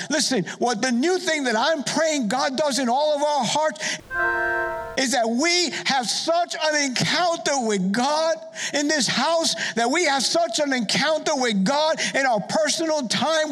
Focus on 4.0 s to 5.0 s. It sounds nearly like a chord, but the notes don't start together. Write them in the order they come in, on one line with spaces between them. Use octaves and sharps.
C5 F4 E5 A#4